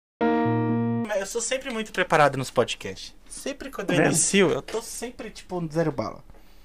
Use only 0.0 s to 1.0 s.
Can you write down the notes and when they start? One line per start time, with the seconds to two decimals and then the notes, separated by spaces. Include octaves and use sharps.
0.21 A#3 D#4
0.45 A#2
0.70 A#3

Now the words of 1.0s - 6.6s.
Eu sou sempre muito preparado nos podcasts. Sempre quando eu inicio, eu tô sempre tipo zero bala.